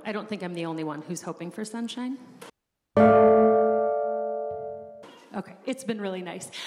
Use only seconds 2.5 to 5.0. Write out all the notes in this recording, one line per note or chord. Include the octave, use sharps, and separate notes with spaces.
A3 D5 F5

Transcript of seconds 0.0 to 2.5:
I don't think I'm the only one who's hoping for sunshine.